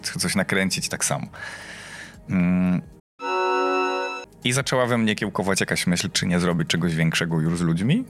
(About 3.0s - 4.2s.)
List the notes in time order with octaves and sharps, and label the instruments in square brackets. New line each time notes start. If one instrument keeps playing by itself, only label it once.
[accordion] C#4 B4 [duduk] F#4 [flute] A#5 [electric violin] E6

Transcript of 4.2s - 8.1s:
I zaczęła we mnie kiełkować jakaś myśl, czy nie zrobić czegoś większego już z ludźmi.